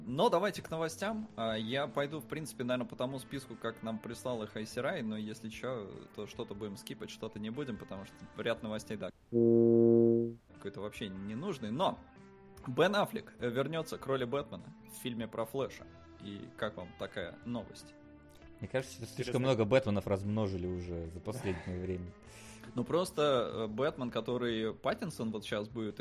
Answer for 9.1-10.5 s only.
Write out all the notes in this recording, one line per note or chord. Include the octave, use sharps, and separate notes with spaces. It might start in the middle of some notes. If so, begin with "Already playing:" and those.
A#2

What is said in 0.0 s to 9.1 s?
но давайте к новостям. А, я пойду, в принципе, наверное, по тому списку, как нам прислал их Айсерай, но если что, то что-то будем скипать, что-то не будем, потому что ряд новостей, да,